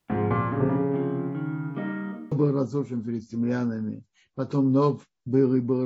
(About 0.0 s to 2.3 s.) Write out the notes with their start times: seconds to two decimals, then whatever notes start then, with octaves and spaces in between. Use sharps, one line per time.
0.10 G#2 C3 F3
0.31 A#2
0.51 F2 C#3
0.60 C3
0.69 C#3
0.93 C3 F3
1.35 D#3
1.77 G3 A#3 D#4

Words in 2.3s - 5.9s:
был разрушен филистимлянами. Потом Нов был и был